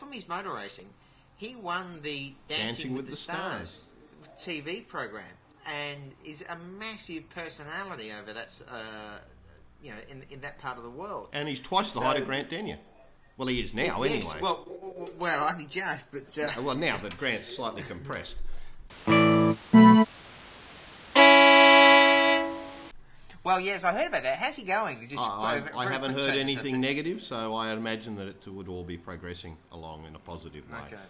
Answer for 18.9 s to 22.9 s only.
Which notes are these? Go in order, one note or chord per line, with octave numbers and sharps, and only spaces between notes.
A2 E3 D5
B1 A3 B5
C#4 E4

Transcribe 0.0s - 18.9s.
from his motor racing. He won the Dancing, with, the, Stars. TV program and is a massive personality over that, uh, you know, in, in that part of the world. And he's twice the So- height of Grant Denyer. Well, he is now, yes, anyway. well, well, only just, but uh, well, now that Grant's slightly compressed.